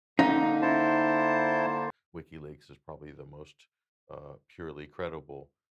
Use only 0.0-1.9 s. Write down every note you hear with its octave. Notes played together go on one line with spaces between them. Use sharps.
D3 A#3 C#4 D#4 F5
E4 C5 A5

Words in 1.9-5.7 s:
WikiLeaks is probably the most purely credible,